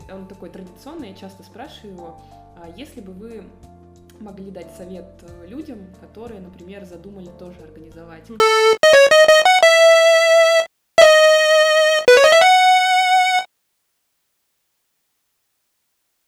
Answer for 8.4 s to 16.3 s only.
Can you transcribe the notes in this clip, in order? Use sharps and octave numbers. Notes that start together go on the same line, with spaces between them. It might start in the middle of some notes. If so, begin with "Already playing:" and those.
Already playing: A4
D#5
C#5
D#5
D#5
F#5
E5
E5
D#5
B4
C#5
D#5
E5
F#5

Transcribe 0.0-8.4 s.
он такой традиционный, я часто спрашиваю его, а если бы вы могли дать совет э, людям, которые, например, задумали тоже организовать mm-hmm.